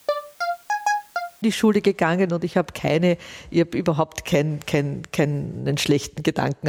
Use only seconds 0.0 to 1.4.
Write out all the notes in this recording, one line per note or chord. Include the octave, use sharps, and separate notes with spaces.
D5
F5
G#5
G#5
F5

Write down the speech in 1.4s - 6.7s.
die Schule gegangen und ich habe keine, ich habe überhaupt kein, kein, keinen schlechten Gedanken